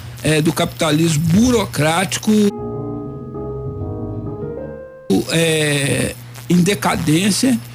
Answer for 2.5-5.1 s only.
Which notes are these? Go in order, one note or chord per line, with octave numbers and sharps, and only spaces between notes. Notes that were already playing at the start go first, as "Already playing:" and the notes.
Already playing: A#2 G#4
A#1
D3
D2
F1
F1
C2 G#4
C2
G#1
G#1
A#1
A#1
D2 G#4
D2 A#4
C5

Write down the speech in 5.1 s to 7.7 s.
é, em decadência